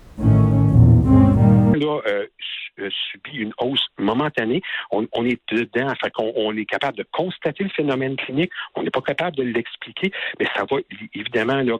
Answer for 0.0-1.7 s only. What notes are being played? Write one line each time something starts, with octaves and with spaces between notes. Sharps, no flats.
A1 A2 D#3 C#4
A#1 E2
G1 D2 B2 G#3 C4 C#4
A#2 D#3 G3 A#3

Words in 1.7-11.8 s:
là subi une hausse momentanée. On, on est dedans, enfin qu'on on est capable de constater le phénomène clinique, on n'est pas capable de l'expliquer mais ça va évidemment là,